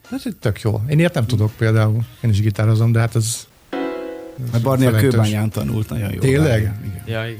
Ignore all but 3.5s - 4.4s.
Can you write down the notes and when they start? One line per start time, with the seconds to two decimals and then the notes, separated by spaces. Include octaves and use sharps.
3.73 C#4 E4 F#4 B4 C5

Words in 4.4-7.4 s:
Mert Barni a kőbányán tanult nagyon jó. Tényleg? Igen. Ja, igen.